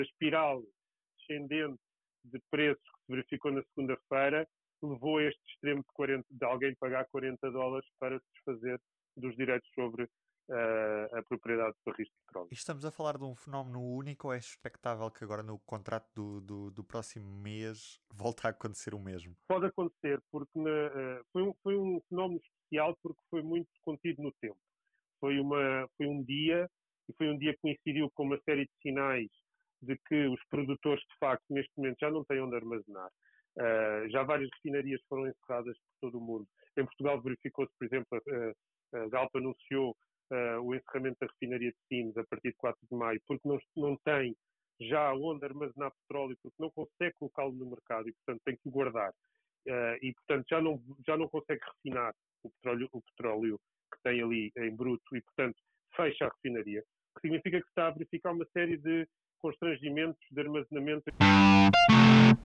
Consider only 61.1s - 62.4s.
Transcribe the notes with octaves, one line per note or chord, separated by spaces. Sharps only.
G2
F5
C3 A3